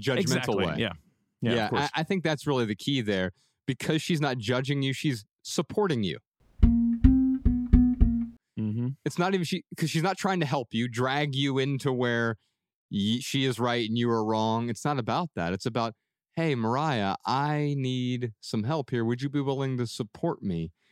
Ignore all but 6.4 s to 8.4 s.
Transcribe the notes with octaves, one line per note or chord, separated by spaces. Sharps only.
A#3
C4
B3
B3
A#3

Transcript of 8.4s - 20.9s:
mm-hmm. It's not even she because she's not trying to help you, drag you into where she is right and you are wrong. It's not about that. It's about, hey, Mariah, I need some help here. Would you be willing to support me